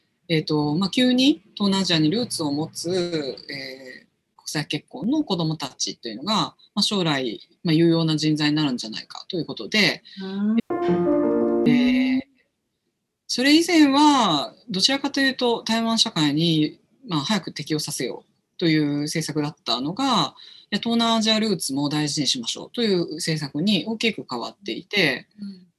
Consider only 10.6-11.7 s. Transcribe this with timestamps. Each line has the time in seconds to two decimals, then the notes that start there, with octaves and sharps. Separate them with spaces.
10.70 F4
10.88 F3
11.06 D4
11.23 A#3
11.41 F4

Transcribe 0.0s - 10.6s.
えーとまあ、急に東南アジアにルーツを持つ、えー国際結婚の子どもたちというのが、まあ、将来、まあ、有用な人材になるんじゃないかということで、うん。